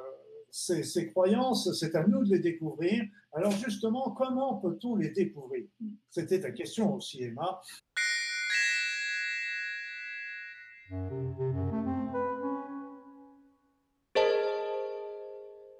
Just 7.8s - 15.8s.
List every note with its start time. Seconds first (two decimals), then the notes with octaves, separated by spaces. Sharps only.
7.97 F#6 A#6 C7 D7
8.50 G#6 A#6 B6 E7
10.88 F#2
11.11 C3
11.39 C3
11.53 F#2
11.72 A3
11.86 C4
12.14 B4
12.41 C#4
14.15 G#4 A#4 C5 D#5 A5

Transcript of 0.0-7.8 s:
ces, ces croyances, c'est à nous de les découvrir. Alors justement, comment peut-on les découvrir? C'était ta question aussi, Emma.